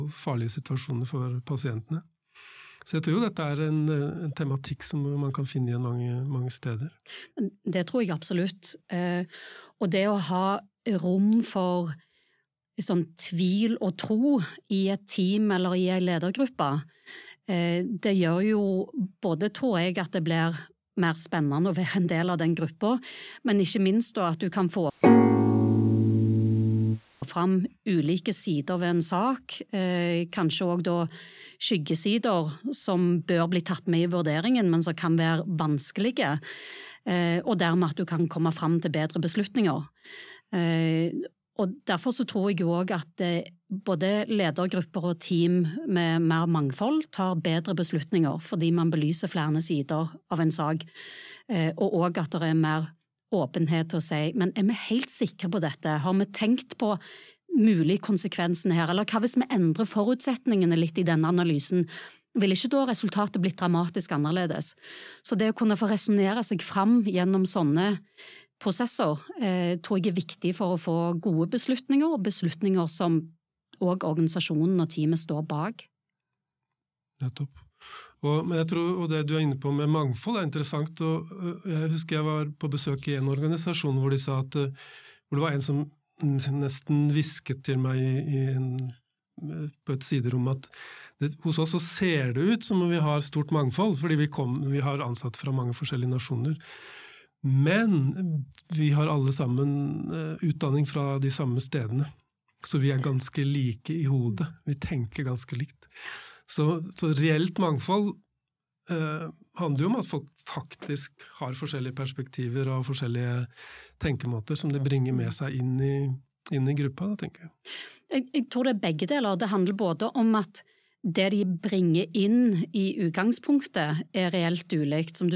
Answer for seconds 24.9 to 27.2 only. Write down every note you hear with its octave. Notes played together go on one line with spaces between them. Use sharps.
A2 A#3 C#4 F#4 G#4 C#5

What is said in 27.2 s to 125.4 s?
fram ulike sider ved en sak, eh, kanskje òg da skyggesider som bør bli tatt med i vurderingen, men som kan være vanskelige, eh, og dermed at du kan komme fram til bedre beslutninger. Eh, og Derfor så tror jeg òg at eh, både ledergrupper og team med mer mangfold tar bedre beslutninger, fordi man belyser flere sider av en sak, eh, og òg at det er mer åpenhet til å si men er vi helt sikre på dette, har vi tenkt på mulig konsekvensene her, eller hva hvis vi endrer forutsetningene litt i denne analysen? Vil ikke da resultatet blitt dramatisk annerledes? Så det å kunne få resonnere seg fram gjennom sånne prosesser eh, tror jeg er viktig for å få gode beslutninger, og beslutninger som òg organisasjonen og teamet står bak. Nettopp. Og, men jeg tror, og det du er inne på med mangfold er interessant. og Jeg husker jeg var på besøk i en organisasjon hvor de sa at hvor det var en som nesten hvisket til meg i en, på et siderom at det, hos oss så ser det ut som om vi har stort mangfold, fordi vi, kom, vi har ansatte fra mange forskjellige nasjoner. Men vi har alle sammen utdanning fra de samme stedene. Så vi er ganske like i hodet. Vi tenker ganske likt. Så, så reelt mangfold eh, handler jo om at folk faktisk har forskjellige perspektiver og forskjellige tenkemåter som de bringer med seg inn i, inn i gruppa, da, tenker jeg. jeg. Jeg tror det er begge deler. Det handler både om at det de bringer inn i utgangspunktet er reelt ulikt, som du